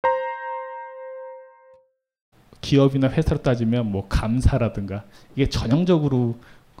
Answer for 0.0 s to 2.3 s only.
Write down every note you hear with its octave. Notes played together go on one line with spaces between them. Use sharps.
C5 A#5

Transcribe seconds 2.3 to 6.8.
기업이나 회사로 따지면 뭐 감사라든가 이게 전형적으로